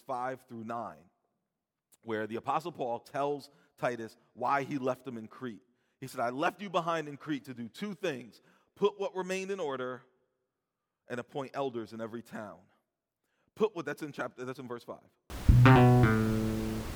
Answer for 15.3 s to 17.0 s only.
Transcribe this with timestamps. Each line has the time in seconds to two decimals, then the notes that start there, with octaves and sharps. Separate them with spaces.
15.49 B2
15.65 C3
15.75 B2
16.03 A2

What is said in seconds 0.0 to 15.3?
5 through 9, where the Apostle Paul tells Titus why he left him in Crete. He said, I left you behind in Crete to do two things put what remained in order and appoint elders in every town. Put what that's in chapter that's in verse 5.